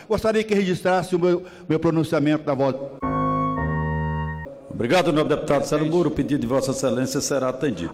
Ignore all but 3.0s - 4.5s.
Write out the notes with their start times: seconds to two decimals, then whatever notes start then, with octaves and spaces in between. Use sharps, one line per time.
3.02 G#1 C#6
3.57 D#2 A#5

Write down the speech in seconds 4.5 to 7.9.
Obrigado, nobre deputado Sérgio Muro. O pedido de Vossa Excelência será atendido.